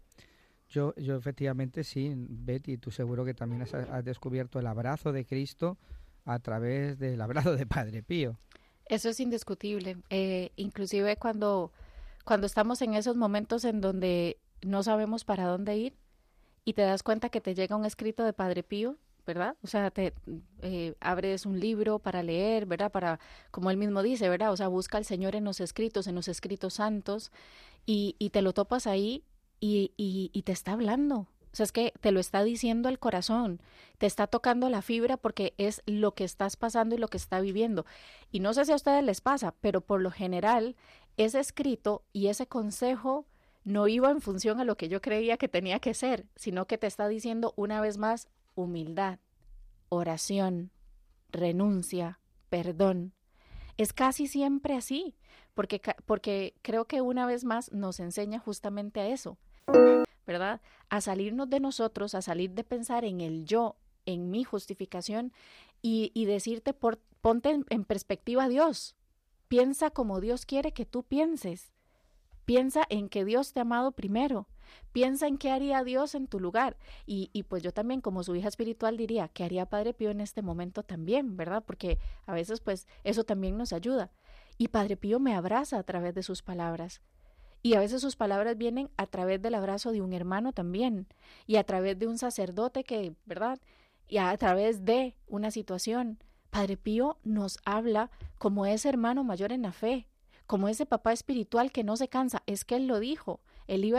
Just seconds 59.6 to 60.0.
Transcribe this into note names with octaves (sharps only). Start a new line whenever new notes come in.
C#4
B3 D#4 B4